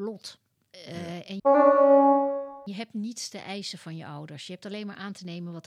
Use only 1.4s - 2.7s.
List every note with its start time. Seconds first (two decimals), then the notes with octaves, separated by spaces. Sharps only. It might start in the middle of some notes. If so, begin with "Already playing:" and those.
1.45 C#4
1.54 D4
1.63 C#4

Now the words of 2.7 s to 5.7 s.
je hebt niets te eisen van je ouders. Je hebt alleen maar aan te nemen wat